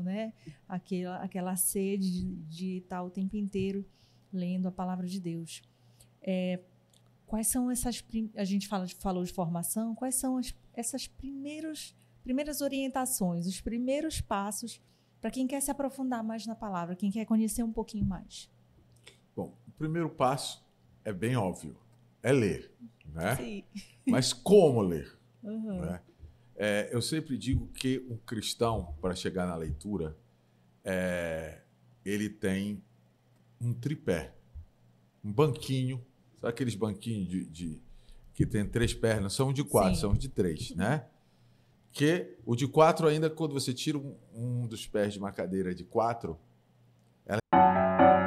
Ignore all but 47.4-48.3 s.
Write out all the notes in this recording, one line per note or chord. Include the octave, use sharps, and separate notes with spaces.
F#2 F#5 A5
E5 G5
F#2 D5 F#5